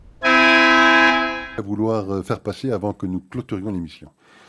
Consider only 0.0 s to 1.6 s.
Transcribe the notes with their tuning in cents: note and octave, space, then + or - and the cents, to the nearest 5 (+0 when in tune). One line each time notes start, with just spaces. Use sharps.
C4 -20 E4 +0 G#5 +0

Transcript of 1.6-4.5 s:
à vouloir euh, faire passer avant que nous clôturions l'émission?